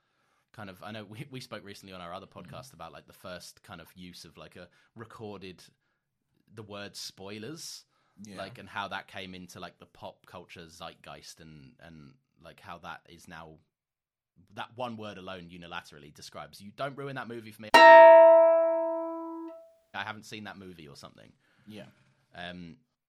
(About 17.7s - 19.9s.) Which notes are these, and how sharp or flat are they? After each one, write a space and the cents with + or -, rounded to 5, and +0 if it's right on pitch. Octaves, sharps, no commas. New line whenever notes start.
E4 +0 A#5 +0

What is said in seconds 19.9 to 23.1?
I haven't seen that movie or something. Yeah. um,